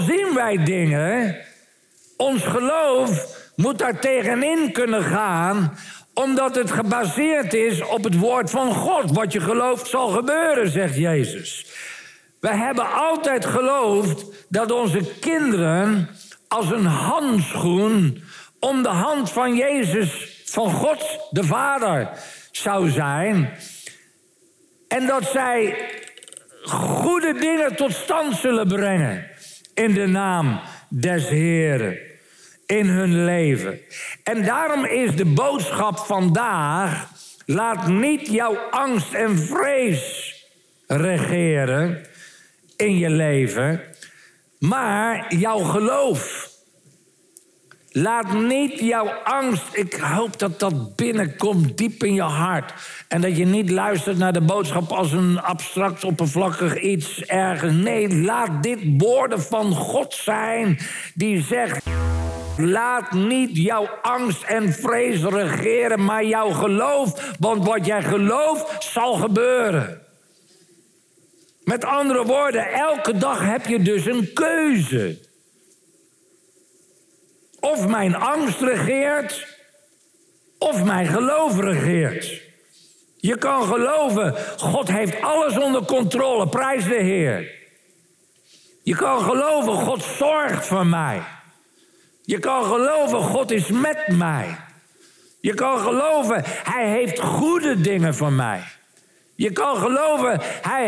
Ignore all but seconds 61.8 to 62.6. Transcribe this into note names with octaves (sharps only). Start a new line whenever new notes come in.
E2